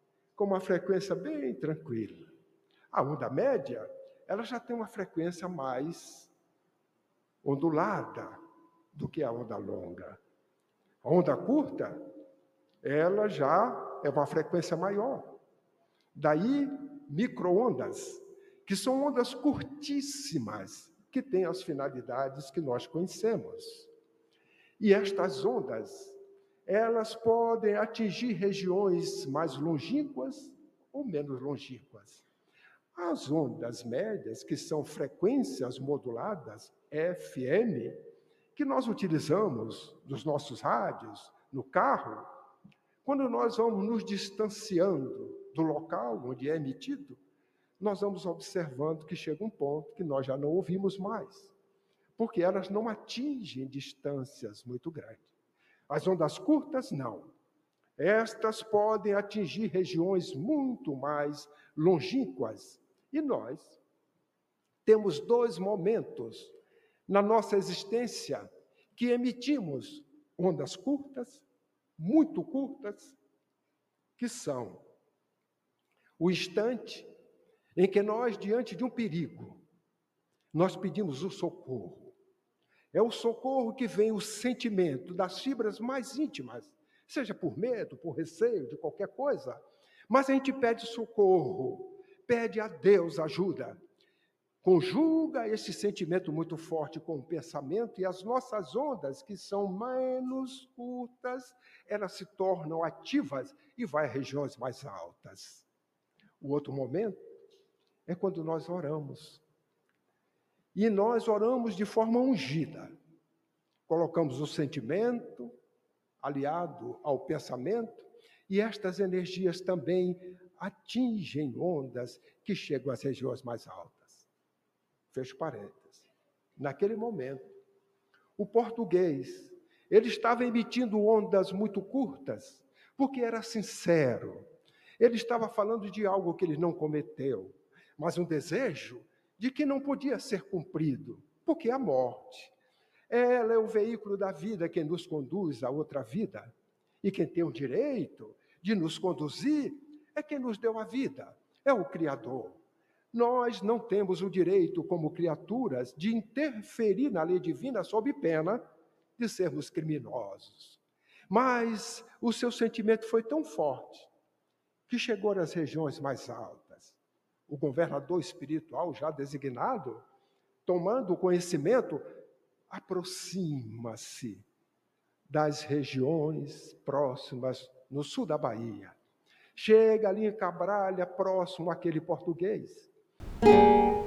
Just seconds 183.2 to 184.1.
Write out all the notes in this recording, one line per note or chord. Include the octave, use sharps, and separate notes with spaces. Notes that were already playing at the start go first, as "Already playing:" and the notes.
G3 A#3 G4 G#4